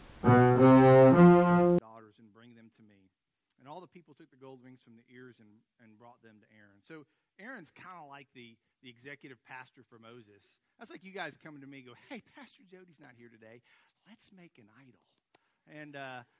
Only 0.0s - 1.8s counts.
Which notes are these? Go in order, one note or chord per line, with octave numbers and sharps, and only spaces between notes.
B2
C3
F3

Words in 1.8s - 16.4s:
daughters and bring them to me. And all the people took the gold rings from the ears and, and brought them to Aaron. So Aaron's kind of like the, the executive pastor for Moses. That's like you guys coming to me go, hey, Pastor Jody's not here today. Let's make an idol. And uh,